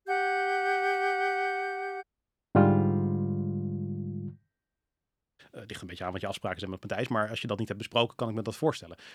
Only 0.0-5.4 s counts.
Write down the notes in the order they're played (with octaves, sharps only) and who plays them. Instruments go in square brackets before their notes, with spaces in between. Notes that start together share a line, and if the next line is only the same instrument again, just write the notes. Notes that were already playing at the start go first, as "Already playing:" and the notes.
[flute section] G4 F#5 G6
[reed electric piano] G#2 D3 G3 G#3 F4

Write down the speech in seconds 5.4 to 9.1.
Eh ligt een beetje aan wat je afspraken zijn met Matthijs, maar als je dat niet hebt besproken, kan ik me dat voorstellen.